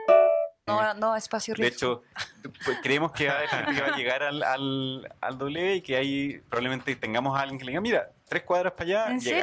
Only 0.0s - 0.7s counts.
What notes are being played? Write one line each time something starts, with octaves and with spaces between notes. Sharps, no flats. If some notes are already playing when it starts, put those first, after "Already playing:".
Already playing: A4
F#4 D5 E5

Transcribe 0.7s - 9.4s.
No, no espacio de riesgo. hecho, pues, creemos que va a, llegar al, al, al W y que ahí probablemente tengamos a alguien que le diga, mira, tres cuadras para allá. ¿En llega ahí".